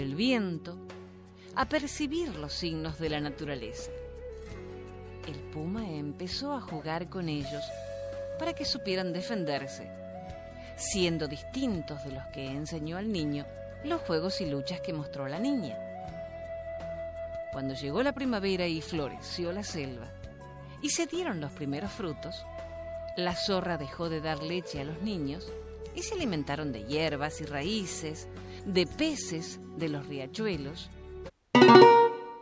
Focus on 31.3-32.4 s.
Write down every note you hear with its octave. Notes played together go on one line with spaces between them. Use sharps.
B3
F#4
A#3
F#4
A#4